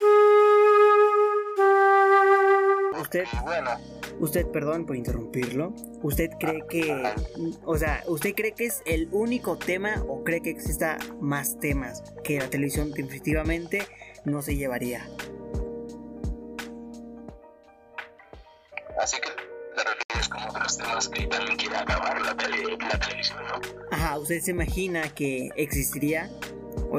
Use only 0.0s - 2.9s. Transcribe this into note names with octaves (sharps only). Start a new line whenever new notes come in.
G#4
G4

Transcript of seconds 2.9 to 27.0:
usted. Usted, perdón por interrumpirlo, ¿usted cree que, o sea, usted cree que es el único tema o cree que exista más temas que la televisión definitivamente no se llevaría? Así que otros temas que también quiere acabar la, la televisión, ¿no? Ajá, ¿usted se imagina que existiría o